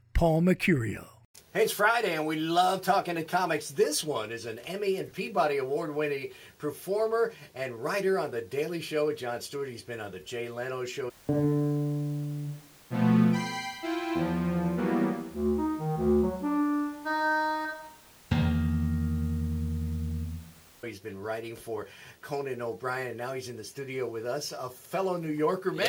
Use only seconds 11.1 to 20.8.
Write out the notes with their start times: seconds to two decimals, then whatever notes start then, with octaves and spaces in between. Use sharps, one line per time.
11.29 D3
12.90 B2 F3 A3 B3
13.32 G5 B5 C7
13.82 E4 F4 G5
14.15 E2 F3
14.77 E3 F#3 G3 A#3 B3
15.33 D2
15.58 D#4
15.79 D#3
15.97 D2
16.23 F#3
16.42 D4
17.05 D#4
18.31 E2 D#3 A#3